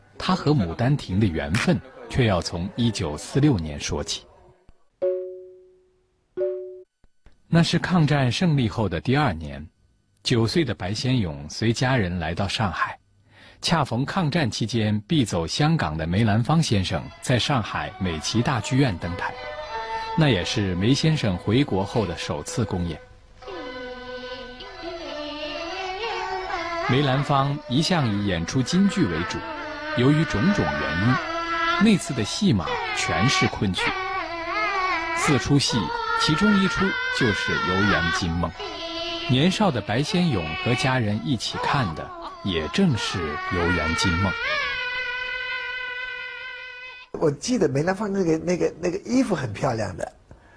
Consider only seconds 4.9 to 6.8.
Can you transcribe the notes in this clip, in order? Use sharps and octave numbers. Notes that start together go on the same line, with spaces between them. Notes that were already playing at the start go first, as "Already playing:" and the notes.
F#4 C#5
F#4 D5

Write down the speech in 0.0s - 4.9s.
他和《牡丹亭》的缘分却要从1946年说起。